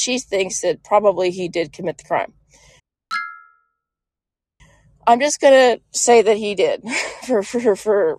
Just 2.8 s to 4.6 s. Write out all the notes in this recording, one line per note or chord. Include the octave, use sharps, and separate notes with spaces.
E6 F6 G#6 C7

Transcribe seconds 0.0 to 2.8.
she thinks that probably he did commit the crime.